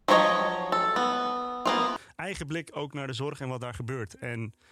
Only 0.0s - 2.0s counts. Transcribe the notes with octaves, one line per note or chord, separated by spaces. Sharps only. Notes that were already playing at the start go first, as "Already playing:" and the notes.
F3 F#3 E4 C#5 D#5
A4
B3
A#3 B3 F4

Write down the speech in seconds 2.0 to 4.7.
eigen blik ook naar de zorg en wat daar gebeurt. En